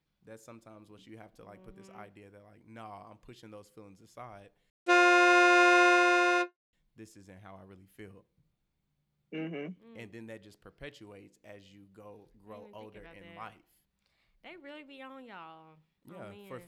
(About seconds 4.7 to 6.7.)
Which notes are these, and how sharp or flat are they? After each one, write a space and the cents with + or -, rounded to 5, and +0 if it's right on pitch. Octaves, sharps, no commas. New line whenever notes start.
F4 +25 C5 +0